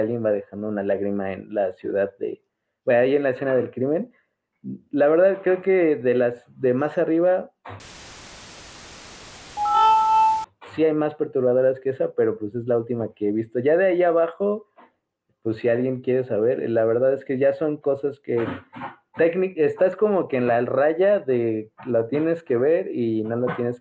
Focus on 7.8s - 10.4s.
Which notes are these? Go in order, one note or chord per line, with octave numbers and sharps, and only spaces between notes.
G#5
E6
A5